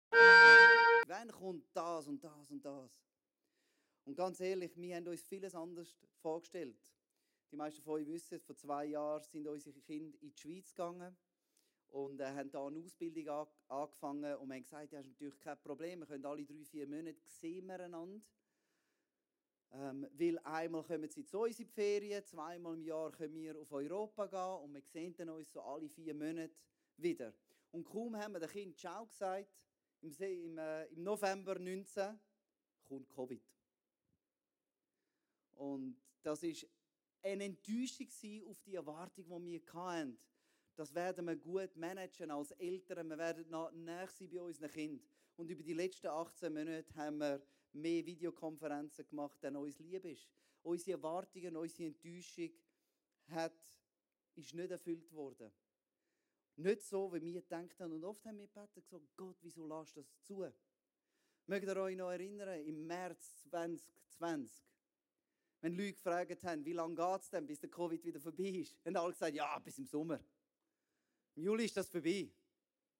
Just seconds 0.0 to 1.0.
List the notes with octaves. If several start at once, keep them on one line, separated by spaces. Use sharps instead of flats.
A#4 G6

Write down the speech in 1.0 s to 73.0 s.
Wenn kommt das und das und das? Und ganz ehrlich, wir haben uns vieles anders vorgestellt. Die meisten von euch wissen, vor zwei Jahren sind unsere Kinder in die Schweiz gegangen und äh, haben da eine Ausbildung an, angefangen und haben gesagt, ja, ist natürlich kein Problem, wir können alle drei, vier Monate sehen wir einander. Ähm, weil einmal kommen sie zu uns in die Ferien, zweimal im Jahr können wir auf Europa gehen und wir sehen uns so alle vier Monate wieder. Und kaum haben wir den Kind Ciao gesagt, im, im, äh, im November 19 kommt Covid. Und das war eine Enttäuschung auf die Erwartung, die wir hatten das werden wir gut managen als Eltern. Wir werden näher sein bei unseren Kindern. Und über die letzten 18 Monate haben wir mehr Videokonferenzen gemacht, denn uns lieb ist. Unsere Erwartungen, unsere Enttäuschung hat, ist nicht erfüllt worden. Nicht so, wie wir gedacht haben. Und oft haben wir gebeten gesagt, Gott, wieso lässt du das zu? Mögt ihr euch noch erinnern, im März 2020, wenn Leute gefragt haben, wie lange geht es denn, bis der Covid wieder vorbei ist, haben alle gesagt, ja, bis im Sommer. Im Juli ist das vorbei.